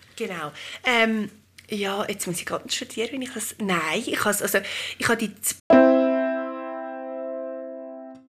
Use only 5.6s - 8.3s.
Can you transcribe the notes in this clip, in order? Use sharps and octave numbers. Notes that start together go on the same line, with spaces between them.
C4 E4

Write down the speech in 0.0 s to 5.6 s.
Genau. Ähm, ja, jetzt muss ich gerade studieren, wenn ich das... Nein, ich habe also ich habe die